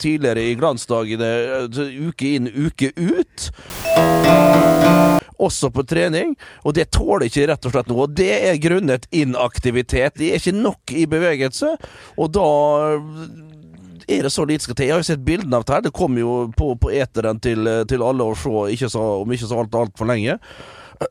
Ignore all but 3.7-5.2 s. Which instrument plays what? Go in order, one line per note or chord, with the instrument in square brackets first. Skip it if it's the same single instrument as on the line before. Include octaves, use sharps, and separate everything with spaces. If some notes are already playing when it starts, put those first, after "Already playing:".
[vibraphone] E5
[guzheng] E2 [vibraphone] F5
[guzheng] D3 F3 [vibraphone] E5
[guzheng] E2
D3 F3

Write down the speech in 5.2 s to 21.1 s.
også på trening. Og det tåler ikke rett og slett noe. Og det er grunnet inaktivitet. De er ikke nok i bevegelse, og da er det så lite skal til. Jeg har jo sett bildene av det her. Det kom jo på, på eteren til, til alle å se ikke så, om ikke så altfor alt lenge.